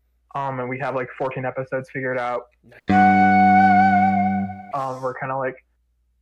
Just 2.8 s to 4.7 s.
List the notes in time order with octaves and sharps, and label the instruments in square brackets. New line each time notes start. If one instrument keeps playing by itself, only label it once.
[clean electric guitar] G2 [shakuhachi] F#5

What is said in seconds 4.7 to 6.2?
um, we're kind of like,